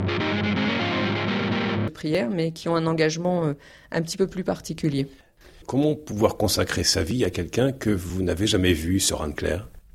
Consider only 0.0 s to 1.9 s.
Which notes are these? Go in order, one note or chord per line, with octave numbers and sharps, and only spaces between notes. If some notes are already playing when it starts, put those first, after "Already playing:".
Already playing: G2 F3
F4 G#4
D#4 G4
G#3
G#3
G#3 C4
A#3 C#4
G#2 F3 C#4 F4
C4 D#4
G3
G#3
G3 A#3
G3 A#3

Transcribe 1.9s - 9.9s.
prière, mais qui ont un engagement euh, un petit peu plus particulier. Comment pouvoir consacrer sa vie à quelqu'un que vous n'avez jamais vu, Sœur Anne-Claire